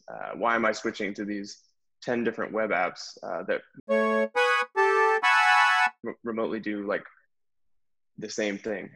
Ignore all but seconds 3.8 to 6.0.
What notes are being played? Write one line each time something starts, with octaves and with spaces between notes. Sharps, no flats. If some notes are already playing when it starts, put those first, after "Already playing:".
A3 C#5
B4 G#5 B5 C#6 D#6
G4 A4 A5
F#5 G#5 A5 B5 C#6 E6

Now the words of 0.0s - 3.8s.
Uh, why am I switching to these 10 different web apps uh, that